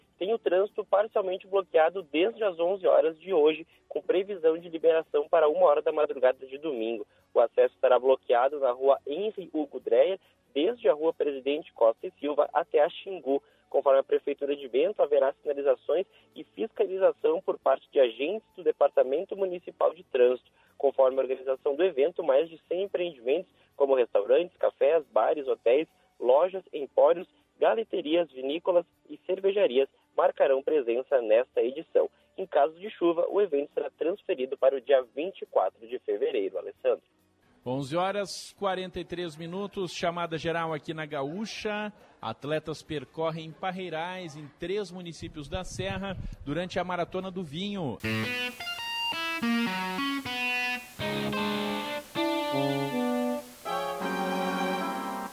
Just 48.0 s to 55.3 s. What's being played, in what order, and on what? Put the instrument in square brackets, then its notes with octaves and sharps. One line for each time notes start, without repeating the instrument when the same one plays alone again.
[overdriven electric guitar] A2
B3
F5
A#5
E4
A#3
F#3
C#4
B3
[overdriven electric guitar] C#2 D#4 [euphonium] G#3
[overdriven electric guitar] D4 C5
[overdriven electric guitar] D4 [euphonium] E4
[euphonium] C#3
B3
[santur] F3 G#4 E5 [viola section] C#5 G5
[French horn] F#3 [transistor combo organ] G3 A#3 C4 [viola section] C#4 G5
[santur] F#4
E4